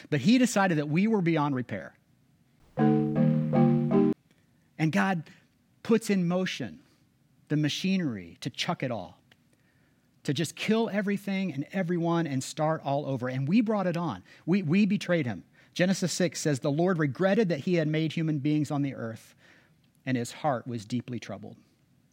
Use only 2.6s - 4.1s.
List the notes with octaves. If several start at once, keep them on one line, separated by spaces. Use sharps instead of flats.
D3 A3 D#4 A4
D#3 G3 A#3
D3 G3 A#3 F4
G3 A#3 D#4 G4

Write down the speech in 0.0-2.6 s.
But he decided that we were beyond repair.